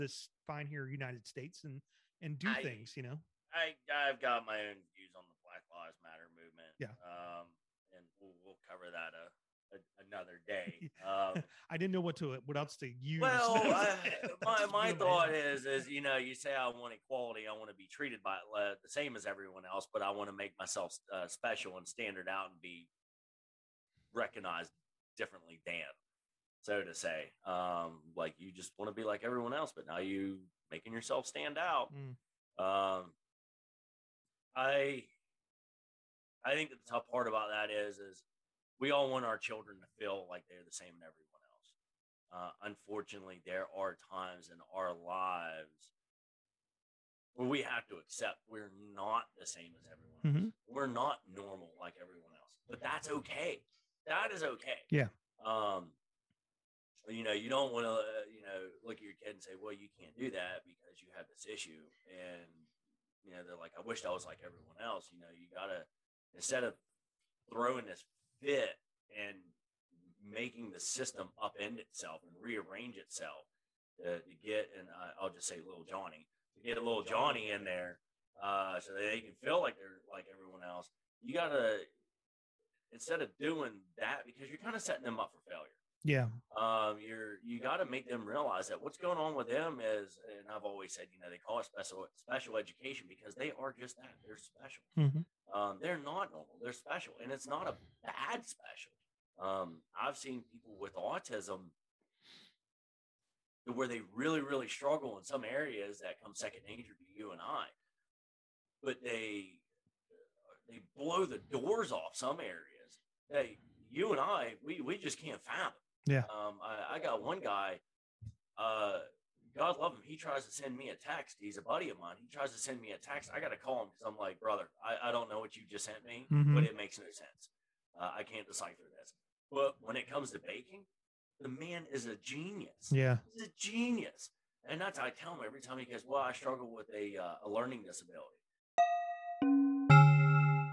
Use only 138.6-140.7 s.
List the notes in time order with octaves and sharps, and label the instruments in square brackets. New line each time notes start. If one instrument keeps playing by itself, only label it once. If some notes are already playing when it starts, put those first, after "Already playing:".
[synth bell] F5
C#4
D3 G#5 E6 F6 C7 E7